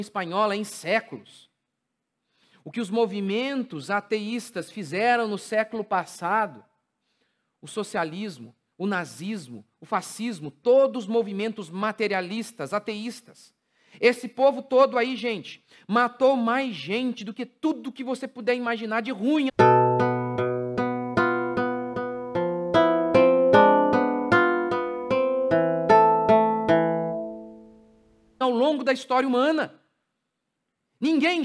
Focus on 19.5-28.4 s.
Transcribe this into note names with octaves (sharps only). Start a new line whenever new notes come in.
B2 A4
B3
B2
B3
B3 F4
B3
B3
F3
B3 E4
F3 C4
G#3 D4
B3
B3 F4
B3
C4
E3
A3 A4
A3
E3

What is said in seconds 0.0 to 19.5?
Espanhola em séculos. O que os movimentos ateístas fizeram no século passado, o socialismo, o nazismo, o fascismo, todos os movimentos materialistas, ateístas. Esse povo todo aí, gente, matou mais gente do que tudo que você puder imaginar de ruim